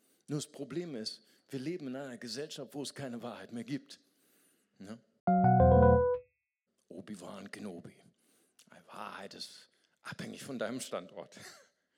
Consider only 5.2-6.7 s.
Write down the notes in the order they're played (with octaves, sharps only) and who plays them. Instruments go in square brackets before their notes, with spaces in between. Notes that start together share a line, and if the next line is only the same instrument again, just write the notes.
[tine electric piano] F#3 F5
B2 F#5
E2 C5
B4
A3
B4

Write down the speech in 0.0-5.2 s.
Nur das Problem ist, wir leben in einer Gesellschaft, wo es keine Wahrheit mehr gibt. Ne?